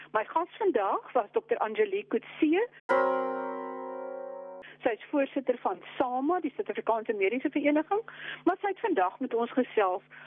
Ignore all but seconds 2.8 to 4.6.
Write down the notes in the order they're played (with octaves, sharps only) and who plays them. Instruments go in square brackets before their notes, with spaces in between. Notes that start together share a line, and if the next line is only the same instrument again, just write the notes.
[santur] F#3 C4 A#4 B5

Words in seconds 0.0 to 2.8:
My gas vandag was dokter Angelique Kutsie.